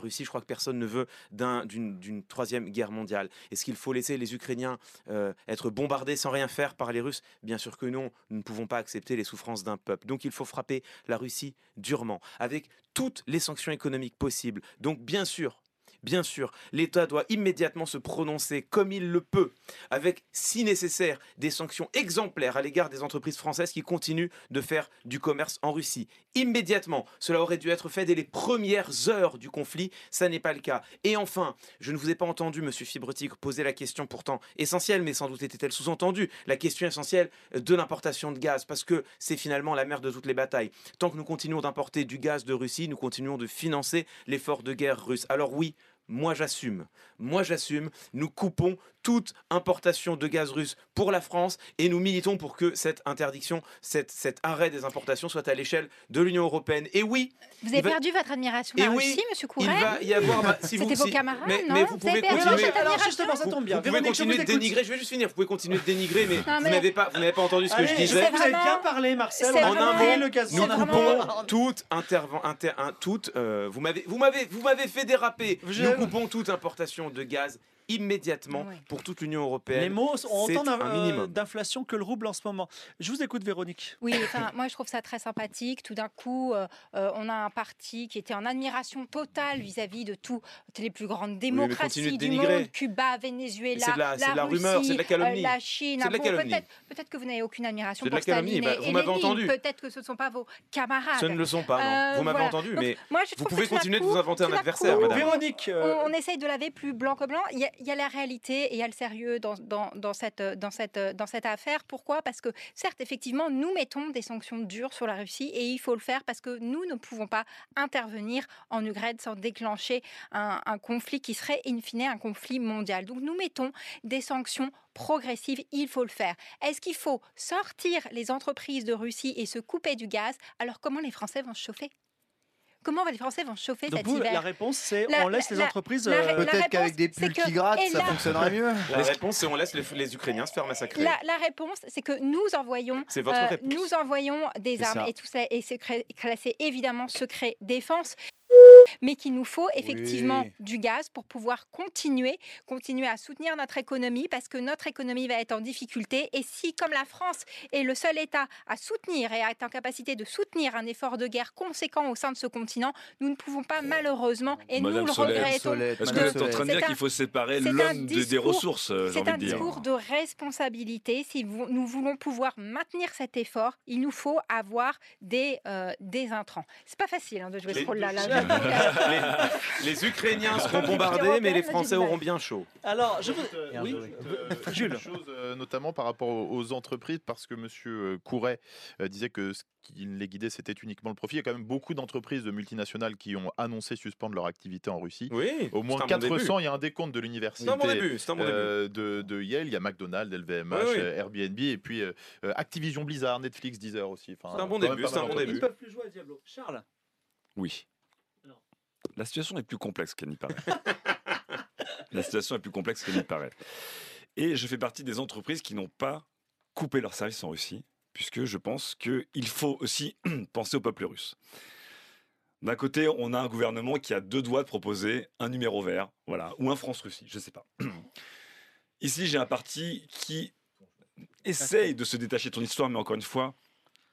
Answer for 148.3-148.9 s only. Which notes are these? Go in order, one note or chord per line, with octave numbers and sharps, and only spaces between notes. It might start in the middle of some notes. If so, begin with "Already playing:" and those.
B4